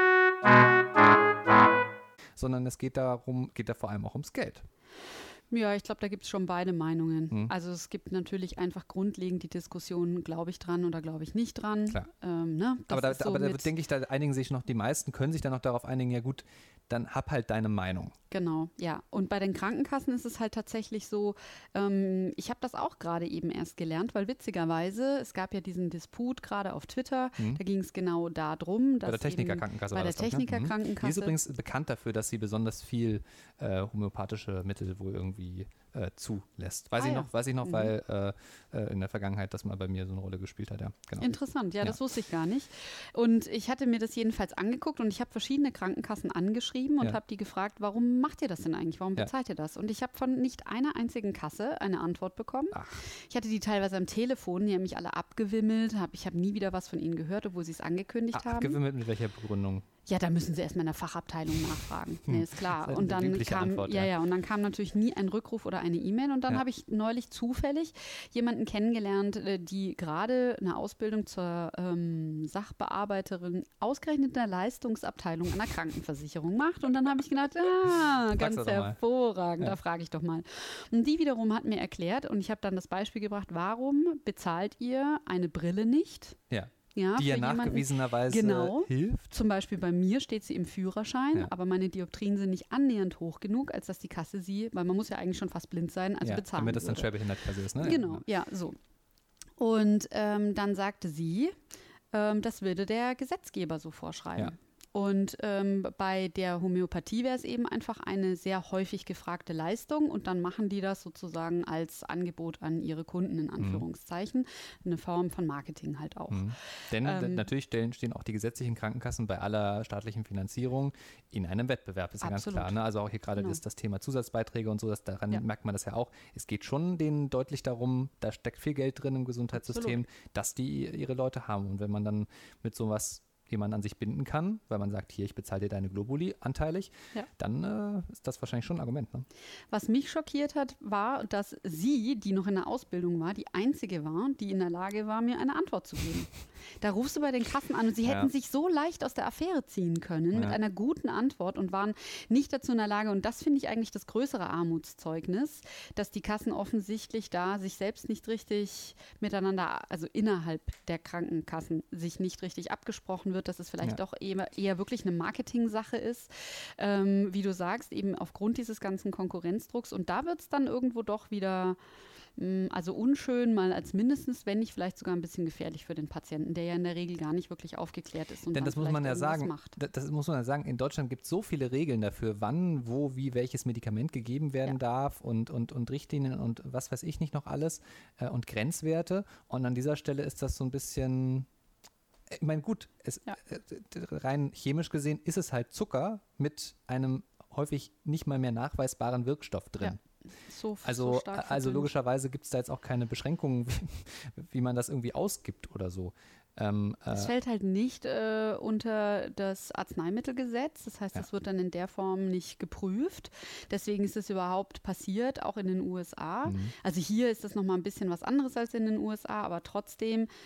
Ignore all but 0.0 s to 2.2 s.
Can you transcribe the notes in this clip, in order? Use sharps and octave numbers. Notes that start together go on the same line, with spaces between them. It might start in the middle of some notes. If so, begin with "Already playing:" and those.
Already playing: F#4
B2 G#3 B3 F#4
A2 G#3 D4 G#4
A2 G#3 B3 B4